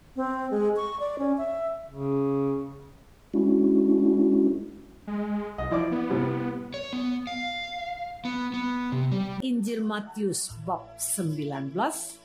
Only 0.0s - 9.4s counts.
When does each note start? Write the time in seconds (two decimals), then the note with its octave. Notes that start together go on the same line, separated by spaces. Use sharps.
0.16 C4
0.51 G#3
0.76 C#6
1.00 D5
1.19 C#4
1.38 E5
1.91 C#3
3.34 G#3 C#4 D4 E4 F#4
5.07 G#3
5.58 C2 D#5
5.71 F3 E4 D5 D6
5.91 B3
6.09 A2 C3 G3
6.74 C#5
6.93 B3
7.27 F5
8.25 B3
8.54 B3
8.92 C3
9.12 G3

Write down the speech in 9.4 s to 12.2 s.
Injil Matius bab 19